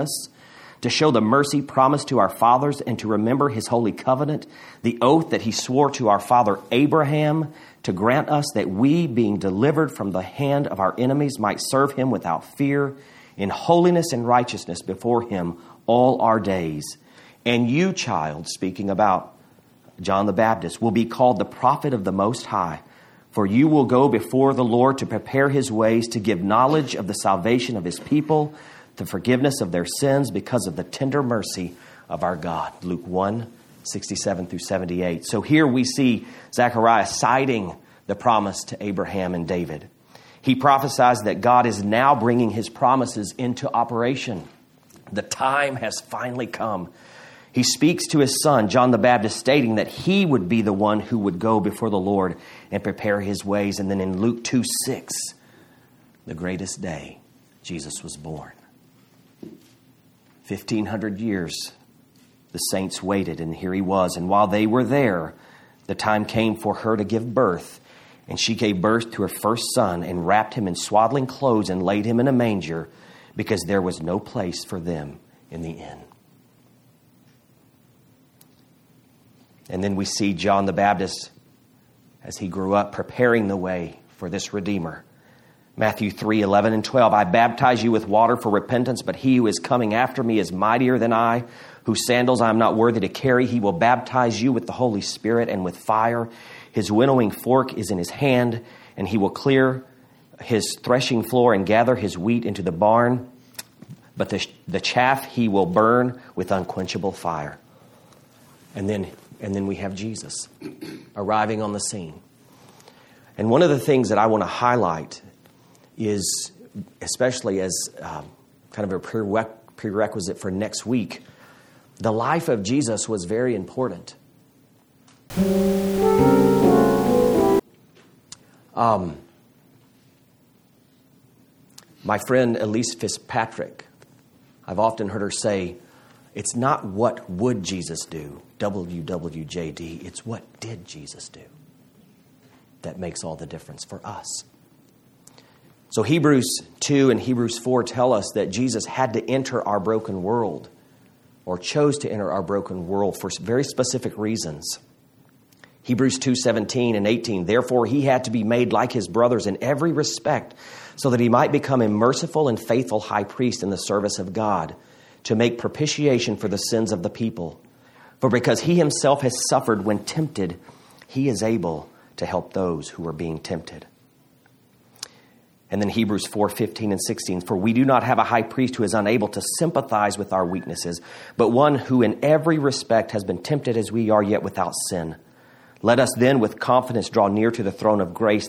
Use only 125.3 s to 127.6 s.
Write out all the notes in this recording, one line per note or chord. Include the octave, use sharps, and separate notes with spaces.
F#3 G3
G4 A4
C#3 G3 C4 A#4
A3 C#4 F4 F#4
B3
E4 G4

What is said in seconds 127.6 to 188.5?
Um, my friend Elyse Fitzpatrick, I've often heard her say, it's not what would Jesus do, WWJD, it's what did Jesus do that makes all the difference for us. So Hebrews 2 and Hebrews 4 tell us that Jesus had to enter our broken world or chose to enter our broken world for very specific reasons. Hebrews 2:17 and 18 Therefore he had to be made like his brothers in every respect so that he might become a merciful and faithful high priest in the service of God to make propitiation for the sins of the people. For because he himself has suffered when tempted, he is able to help those who are being tempted. And then Hebrews 4 15 and 16. For we do not have a high priest who is unable to sympathize with our weaknesses, but one who in every respect has been tempted as we are, yet without sin. Let us then with confidence draw near to the throne of grace